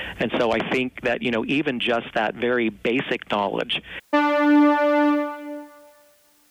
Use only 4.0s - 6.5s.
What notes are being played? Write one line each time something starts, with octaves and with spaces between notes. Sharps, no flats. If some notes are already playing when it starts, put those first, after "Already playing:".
D4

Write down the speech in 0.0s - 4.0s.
And so I think that, you know, even just that very basic knowledge